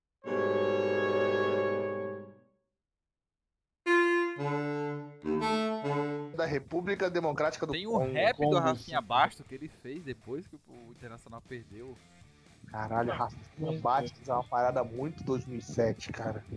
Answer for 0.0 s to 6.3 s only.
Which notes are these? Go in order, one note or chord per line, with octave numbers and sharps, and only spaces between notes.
G#2 B2 G3 A3 C#5
F4
D3
D#2
A3
D3